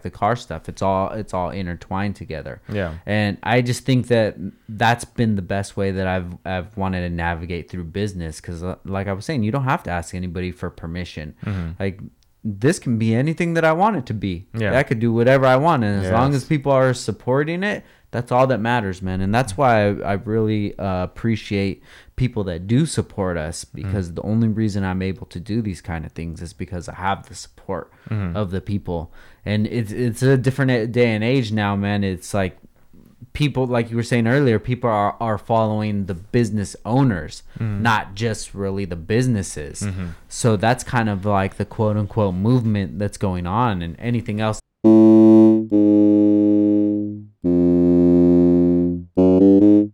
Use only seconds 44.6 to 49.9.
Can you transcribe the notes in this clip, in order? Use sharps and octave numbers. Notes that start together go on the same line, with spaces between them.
A2
G#2
F2
F#2
G2
G#2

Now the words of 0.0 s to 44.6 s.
the car stuff. It's all it's all intertwined together. Yeah. And I just think that that's been the best way that I've I've wanted to navigate through business because, uh, like I was saying, you don't have to ask anybody for permission. Mm-hmm. Like this can be anything that I want it to be. Yeah. I could do whatever I want, and as long as people are supporting it, that's all that matters, man. And that's why I, I really uh, appreciate people that do support us mm-hmm. because the only reason I'm able to do these kind of things is because I have the support mm-hmm. of the people. And it's it's a different eh, day and age now, man. It's like people like you were saying earlier people are, are following the business owners mm-hmm. not just really the businesses. Mm-hmm. So that's kind of like the quote unquote movement that's going on and anything else